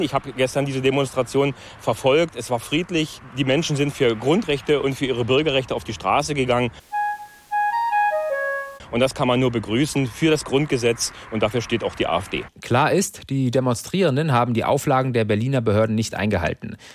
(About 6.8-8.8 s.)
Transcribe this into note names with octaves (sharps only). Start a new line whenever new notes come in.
G#5
G#5
A#5
G#5
D#5
C#5